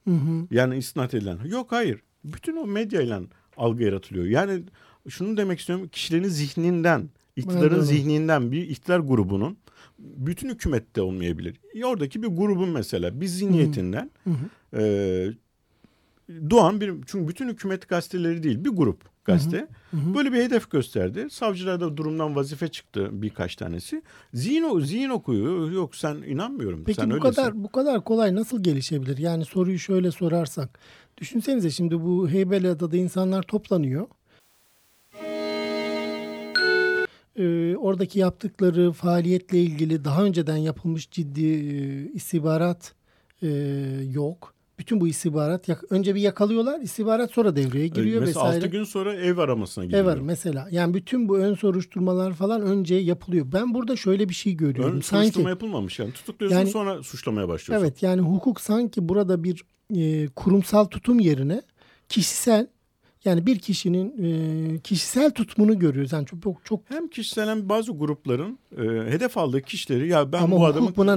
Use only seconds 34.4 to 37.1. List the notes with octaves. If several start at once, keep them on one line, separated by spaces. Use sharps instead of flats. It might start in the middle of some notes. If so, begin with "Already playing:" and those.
A#3 D#4 G#4
F#4 A4 F#6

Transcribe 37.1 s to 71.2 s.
e, oradaki yaptıkları faaliyetle ilgili daha önceden yapılmış ciddi e, istihbarat e, yok. Bütün bu istihbarat önce bir yakalıyorlar, istihbarat sonra devreye giriyor mesela vesaire. 6 gün sonra ev aramasına giriyor. Ev ar mesela. Yani bütün bu ön soruşturmalar falan önce yapılıyor. Ben burada şöyle bir şey görüyorum. Ön sanki, soruşturma yapılmamış yani. Tutukluyorsun yani, sonra suçlamaya başlıyorsun. Evet yani hukuk sanki burada bir e, kurumsal tutum yerine kişisel yani bir kişinin e, kişisel tutumunu görüyoruz. Yani çok çok, çok... hem kişisel hem bazı grupların e, hedef aldığı kişileri ya ben Ama bu adamı buna